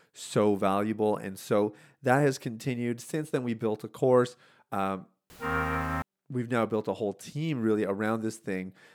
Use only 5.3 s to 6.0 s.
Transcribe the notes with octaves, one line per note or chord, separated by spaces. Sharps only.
D#2 D#3 C4 A#4